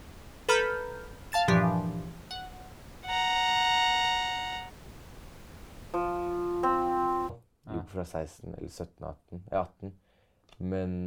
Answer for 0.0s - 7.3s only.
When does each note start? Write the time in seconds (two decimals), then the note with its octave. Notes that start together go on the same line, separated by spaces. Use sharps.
0.49 A4 B4 A#5 B5 F6 G6
1.32 F5 A5 A6 E7
1.48 G2 A#2 E3 F3 D4 G4
2.31 F#5
3.06 F#5 A#5
5.94 F3
6.63 C4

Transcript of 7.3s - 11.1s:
da. Ja. Ibo fra 16 eller 17, 18. Jeg er 18. Men